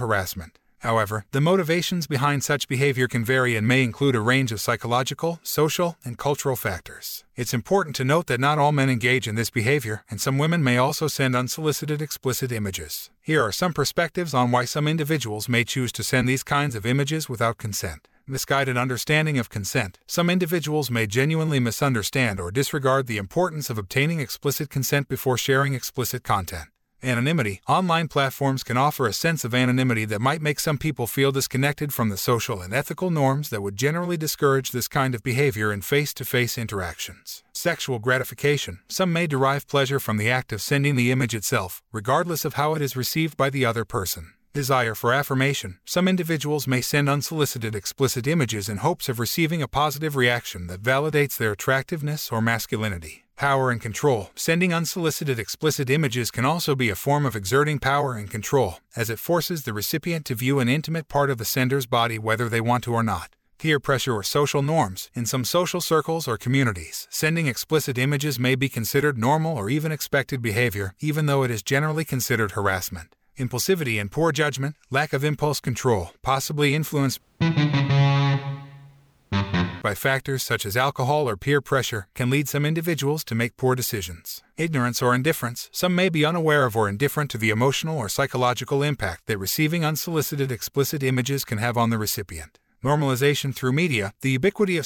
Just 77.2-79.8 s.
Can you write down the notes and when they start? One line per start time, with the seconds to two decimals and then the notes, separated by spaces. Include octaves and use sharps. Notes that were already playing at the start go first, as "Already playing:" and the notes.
77.41 E3
77.58 D3
77.74 C#3
77.89 C#3
79.33 G2
79.54 F2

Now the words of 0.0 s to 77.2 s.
harassment. However, the motivations behind such behavior can vary and may include a range of psychological, social, and cultural factors. It's important to note that not all men engage in this behavior, and some women may also send unsolicited explicit images. Here are some perspectives on why some individuals may choose to send these kinds of images without consent. Misguided understanding of consent. Some individuals may genuinely misunderstand or disregard the importance of obtaining explicit consent before sharing explicit content. Anonymity. Online platforms can offer a sense of anonymity that might make some people feel disconnected from the social and ethical norms that would generally discourage this kind of behavior in face to face interactions. Sexual gratification. Some may derive pleasure from the act of sending the image itself, regardless of how it is received by the other person. Desire for affirmation. Some individuals may send unsolicited explicit images in hopes of receiving a positive reaction that validates their attractiveness or masculinity. Power and control. Sending unsolicited explicit images can also be a form of exerting power and control, as it forces the recipient to view an intimate part of the sender's body whether they want to or not. Peer pressure or social norms. In some social circles or communities, sending explicit images may be considered normal or even expected behavior, even though it is generally considered harassment. Impulsivity and poor judgment, lack of impulse control, possibly influenced